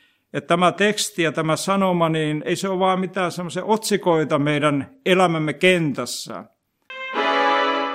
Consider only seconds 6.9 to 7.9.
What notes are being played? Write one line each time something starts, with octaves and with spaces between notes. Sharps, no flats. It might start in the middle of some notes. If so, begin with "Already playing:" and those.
Already playing: C5
C#4 E4 G#4 B4 D5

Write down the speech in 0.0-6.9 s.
että tämä teksti ja tämä sanoma, niin ei se ole vaan mitään semmoisia otsikoita meidän elämämme kentässä,